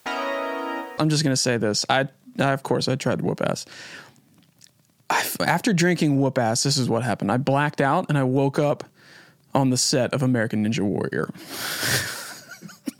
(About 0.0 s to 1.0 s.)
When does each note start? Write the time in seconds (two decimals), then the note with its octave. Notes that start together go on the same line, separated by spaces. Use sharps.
0.06 B3 C#4 E4 A#4 D#5 A#5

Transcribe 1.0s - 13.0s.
I'm just gonna say this. I, I of course, I tried whoop ass. I, after drinking whoop ass, this is what happened. I blacked out and I woke up on the set of American Ninja Warrior.